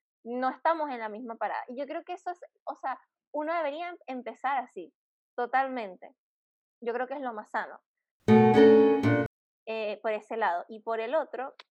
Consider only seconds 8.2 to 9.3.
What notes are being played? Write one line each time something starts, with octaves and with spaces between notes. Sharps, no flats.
B2 A3 A#4
C#4 D4 A4 A#4
A#2 D4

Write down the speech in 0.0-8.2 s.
no estamos en la misma parada. Y yo creo que eso es, o sea, uno debería empezar así, totalmente. Yo creo que es lo más sano,